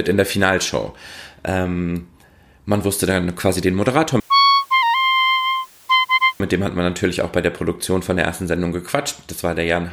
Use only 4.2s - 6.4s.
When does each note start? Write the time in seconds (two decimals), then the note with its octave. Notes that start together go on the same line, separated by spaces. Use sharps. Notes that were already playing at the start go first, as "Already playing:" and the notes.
4.30 C#6
4.71 C6
4.83 A#5
4.94 C6
5.90 C6
6.09 C6
6.21 C6